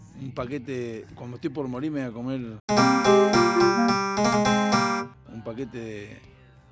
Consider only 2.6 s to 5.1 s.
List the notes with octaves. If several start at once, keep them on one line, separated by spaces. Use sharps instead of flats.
G#3
G3 A#3 C4
G#3 C4 G4
G3 A#3 F4
F4
G3
A#3
G3
G#3
A#3
G#3
G#3 C4
G3 A#3